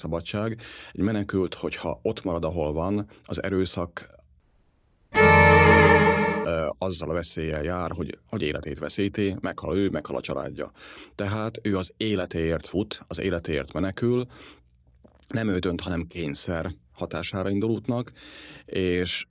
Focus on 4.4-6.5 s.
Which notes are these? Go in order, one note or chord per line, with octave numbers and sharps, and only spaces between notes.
F2 D#3 G#3 A4 A#4 D5